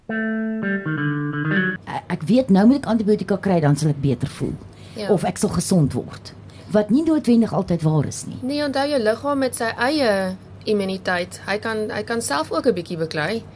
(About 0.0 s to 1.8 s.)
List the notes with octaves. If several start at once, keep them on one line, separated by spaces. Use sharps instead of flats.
A3
G3
D#3
D3
D3
D#3
G3
F#3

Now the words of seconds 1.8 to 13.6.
Ek, ek weet nou moet ek antibiotika kry dan sal ek beter voel. Ja. Of ek sal gesond word. Wat nie noodwendig altyd waar is nie. Nee, onthou jou liggaam met sy eie immuniteit. Hy kan hy kan self ook 'n bietjie beklei.